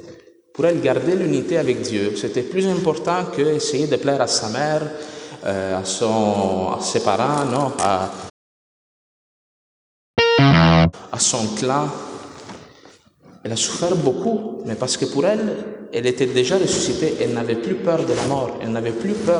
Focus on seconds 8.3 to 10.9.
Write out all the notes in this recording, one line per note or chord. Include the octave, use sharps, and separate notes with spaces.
A#4
C#3
E2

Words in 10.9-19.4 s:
à son clan, elle a souffert beaucoup, mais parce que pour elle, elle était déjà ressuscitée, elle n'avait plus peur de la mort, elle n'avait plus peur